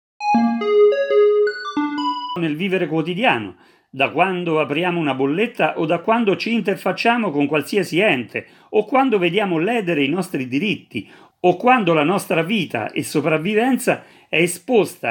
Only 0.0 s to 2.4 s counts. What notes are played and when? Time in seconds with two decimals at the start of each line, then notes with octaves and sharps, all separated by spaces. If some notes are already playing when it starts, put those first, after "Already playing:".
0.20 G#5
0.34 A#3
0.61 G#4
0.92 C#5
1.10 G#4
1.47 F#6
1.65 D6
1.77 D4
1.98 B5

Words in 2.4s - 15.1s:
nel vivere quotidiano, da quando apriamo una bolletta o da quando ci interfacciamo con qualsiasi ente, o quando vediamo ledere i nostri diritti, o quando la nostra vita e sopravvivenza è esposta